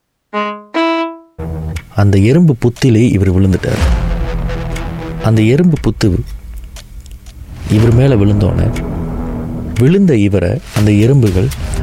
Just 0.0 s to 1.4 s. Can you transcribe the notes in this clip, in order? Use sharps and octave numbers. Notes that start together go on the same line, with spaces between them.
G#3
E4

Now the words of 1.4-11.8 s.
அந்த எறும்பு புத்திலே இவர் விழுந்துட்டார். அந்த எறும்பு புத்து இவர் மேலே விழுந்தோன்னே விழுந்த இவரை அந்த எறும்புகள்